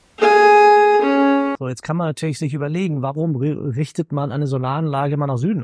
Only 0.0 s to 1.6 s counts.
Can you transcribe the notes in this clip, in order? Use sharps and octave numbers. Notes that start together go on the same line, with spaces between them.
G#4 G#5
C#4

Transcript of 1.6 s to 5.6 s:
So, jetzt kann man natürlich sich überlegen, warum richtet man eine Solaranlage mal nach Süden